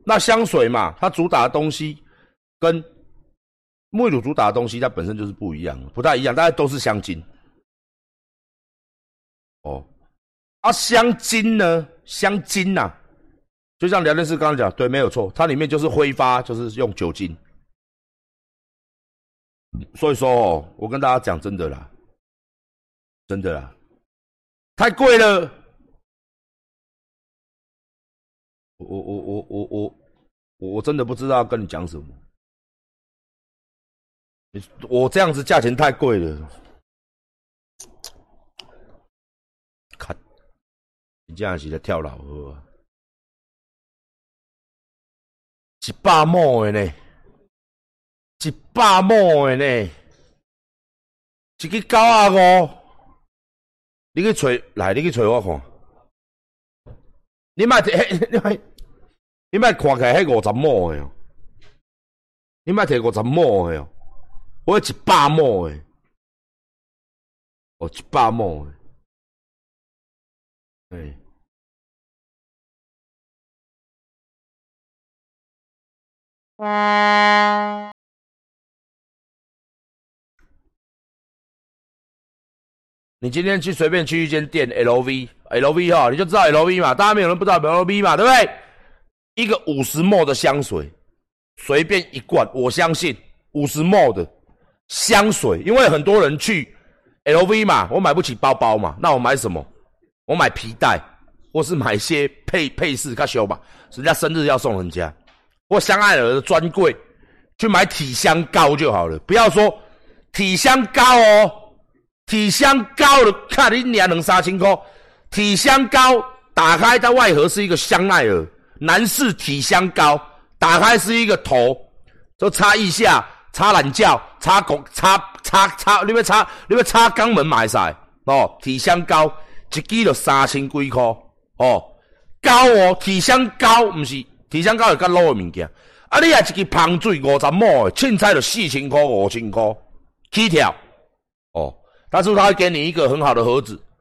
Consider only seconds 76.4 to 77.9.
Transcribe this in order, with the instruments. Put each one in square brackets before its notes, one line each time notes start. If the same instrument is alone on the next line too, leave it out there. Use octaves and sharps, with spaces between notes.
[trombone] G#3